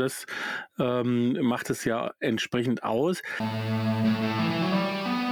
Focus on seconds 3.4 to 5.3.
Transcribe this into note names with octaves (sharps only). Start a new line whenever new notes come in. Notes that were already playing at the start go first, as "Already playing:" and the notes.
Already playing: A2
A2
A2
E3
E3
F#3
G3
B3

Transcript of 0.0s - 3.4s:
das ähm, macht es ja entsprechend aus.